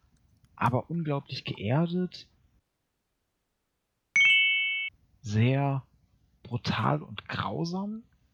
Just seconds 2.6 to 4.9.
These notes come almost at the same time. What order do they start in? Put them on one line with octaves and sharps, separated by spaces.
C#7 G7 E7 F#7